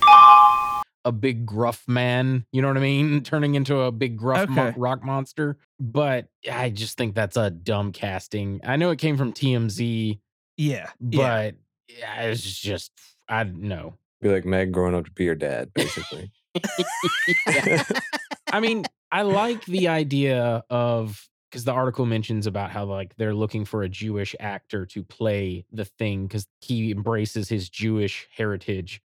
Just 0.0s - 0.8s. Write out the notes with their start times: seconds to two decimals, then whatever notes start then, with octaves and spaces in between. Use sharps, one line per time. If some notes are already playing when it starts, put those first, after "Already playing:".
0.02 D6
0.07 G#5
0.13 C6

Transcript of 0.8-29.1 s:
a big gruff man. You know what I mean? Turning into a big gruff mo- rock monster. But I just think that's a dumb casting. I know it came from TMZ, Yeah. yeah. but yeah, it's just I know. Be like Meg growing up to be your dad, basically. I mean, I like the idea of because the article mentions about how like they're looking for a Jewish actor to play the thing because he embraces his Jewish heritage